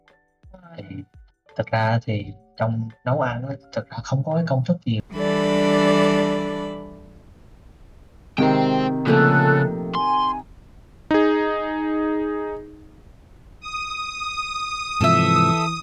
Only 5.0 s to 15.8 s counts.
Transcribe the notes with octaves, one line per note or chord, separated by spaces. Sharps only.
E3 G3 D4 A4 D5 B5
C3 D#3 G#3 C5 G5
A#2 C#3 F3 A3 A4 F#6
G#5 C6
D#4 G#4
D#6
G#2 C3 E3 F3 A4 E5